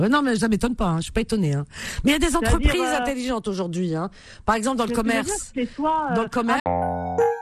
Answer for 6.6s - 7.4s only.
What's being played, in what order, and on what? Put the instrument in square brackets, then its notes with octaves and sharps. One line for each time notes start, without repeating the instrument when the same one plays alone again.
[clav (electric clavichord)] F2
[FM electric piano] F#5
A#4 G5 G#5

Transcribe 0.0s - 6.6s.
Non mais ça m'étonne pas. Hein. Je suis pas étonnée. Hein. Mais il y a des entreprises euh, intelligentes aujourd'hui. Hein. Par exemple dans le dire, commerce. c'est soit euh, Dans le commerce.